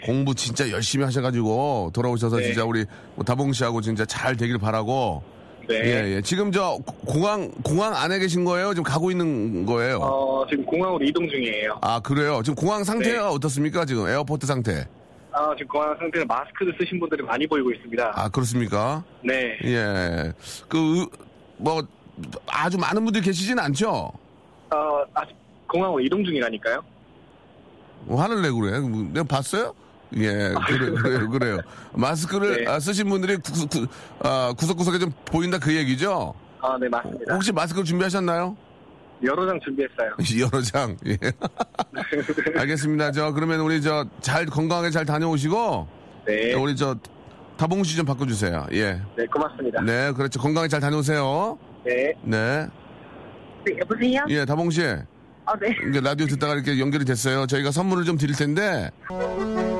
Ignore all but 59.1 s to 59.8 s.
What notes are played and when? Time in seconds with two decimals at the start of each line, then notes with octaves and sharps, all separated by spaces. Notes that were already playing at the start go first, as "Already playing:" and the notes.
Already playing: F#3
59.19 A3 B4
59.37 A3 G4
59.55 F#3 F#4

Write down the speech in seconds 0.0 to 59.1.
공부 진짜 열심히 하셔가지고 돌아오셔서 네. 진짜 우리 뭐 다봉 씨하고 진짜 잘 되길 바라고. 네. 예, 예. 지금 저 고- 공항 공항 안에 계신 거예요? 지금 가고 있는 거예요? 어, 지금 공항으로 이동 중이에요. 아 그래요. 지금 공항 상태가 네. 어떻습니까? 지금 airport 상태. 아, 지금 공항 상태는 마스크를 쓰신 분들이 많이 보이고 있습니다. 아 그렇습니까? 네. 예. 그뭐 아주 많은 분들이 계시진 않죠? 어, 아직 공항으로 이동 중이라니까요. 뭐 화를 내고 그래. 뭐 내가 봤어요? 예, 그래, 그래요, 그래요. 마스크를 네. 아, 쓰신 분들이 구, 구, 아, 구석구석에 좀 보인다 그 얘기죠? 아, 네, 맞습니다. 혹시 마스크 준비하셨나요? 여러 장 준비했어요. 여러 장. 예. 알겠습니다. 저 그러면 우리 저 잘 건강하게 잘 다녀오시고 네. 우리 저 다봉 씨 좀 바꿔주세요. 예. 네, 고맙습니다. 네, 그렇죠. 건강하게 잘 다녀오세요. 네. 네. 네, 여보세요? 예, 다봉 씨. 아, 네. 이게 라디오 듣다가 이렇게 연결이 됐어요. 저희가 선물을 좀 드릴 텐데,